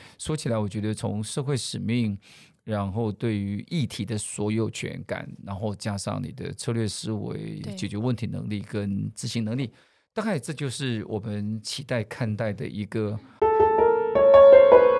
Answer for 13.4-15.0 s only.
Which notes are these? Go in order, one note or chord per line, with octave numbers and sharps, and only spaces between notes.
A4
A4
A#4
C#5
C#5
C5
B4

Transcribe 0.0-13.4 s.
说起来，我觉得从社会使命，然后对于议题的所有权感，然后加上你的策略思维、解决问题能力跟执行能力，大概这就是我们期待看待的一个。